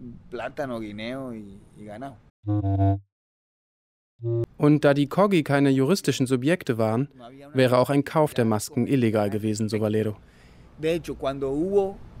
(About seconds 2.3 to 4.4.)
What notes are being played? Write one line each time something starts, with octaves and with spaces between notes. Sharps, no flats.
G#2
G2
G2
A#2